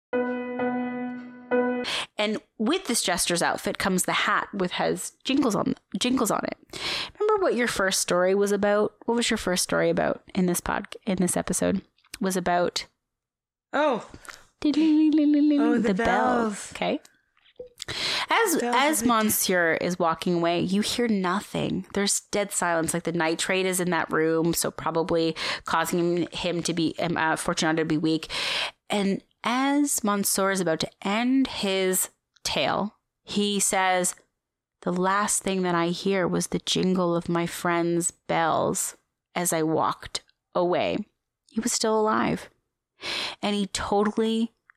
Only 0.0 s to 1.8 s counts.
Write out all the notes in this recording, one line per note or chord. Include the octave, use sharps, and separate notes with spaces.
B3 B4
B3 B4
B3 B4